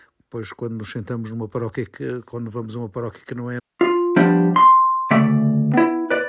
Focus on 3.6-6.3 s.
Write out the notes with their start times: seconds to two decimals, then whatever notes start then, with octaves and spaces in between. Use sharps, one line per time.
3.81 F4
4.16 F3 G3 B3 D4 C5 F5
4.56 C6
5.11 D2 C#3 A3 D5 E5
5.74 B3 E4
6.10 B4 D5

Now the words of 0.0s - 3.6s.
pois quando nos sentamos numa paróquia que, quando vamos a uma paróquia que não é